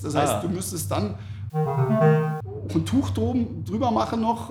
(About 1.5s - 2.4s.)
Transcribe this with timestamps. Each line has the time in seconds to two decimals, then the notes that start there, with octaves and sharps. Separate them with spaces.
1.54 D#3
1.66 C#3
1.77 C3
1.89 A3
2.00 D#3